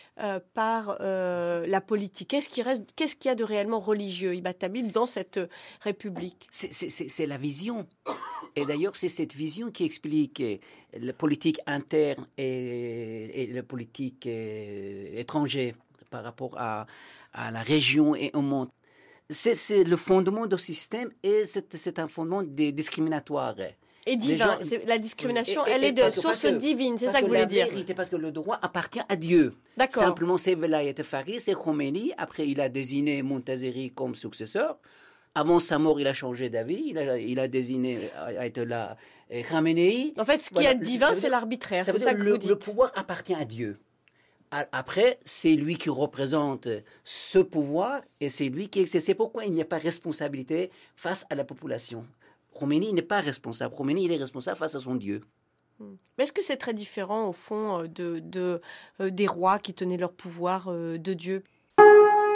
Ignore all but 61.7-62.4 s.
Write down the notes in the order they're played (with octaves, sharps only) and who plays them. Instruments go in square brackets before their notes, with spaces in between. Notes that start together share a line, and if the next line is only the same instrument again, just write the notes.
[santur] G#4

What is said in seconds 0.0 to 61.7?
euh, par euh, la politique? Qu'est-ce qui reste Qu'est-ce qu'il y a de réellement religieux, Ibatabib, dans cette république? C'est la vision. Et d'ailleurs, c'est cette vision qui explique la politique interne et, et la politique étrangère par rapport à, à la région et au monde. C'est le fondement du système et c'est un fondement discriminatoire. Et divin. Gens, la discrimination, et, et, elle est de source divine, c'est ça que vous voulez dire. Vérité, parce que le droit appartient à Dieu. D'accord. Simplement, c'est Velayat Fari, c'est Khomeini. Après, il a désigné Montazeri comme successeur. Avant sa mort, il a changé d'avis. Il a, il a désigné Ayatollah Khamenei. En fait, ce qui voilà. est divin, c'est l'arbitraire. C'est ça que le, vous dites. Le pouvoir appartient à Dieu. Après, c'est lui qui représente ce pouvoir et c'est lui qui C'est pourquoi il n'y a pas responsabilité face à la population. Khomeini n'est pas responsable. Khomeini, il est responsable face à son Dieu. Mais est-ce que c'est très différent, au fond, de, de euh, des rois qui tenaient leur pouvoir euh, de Dieu?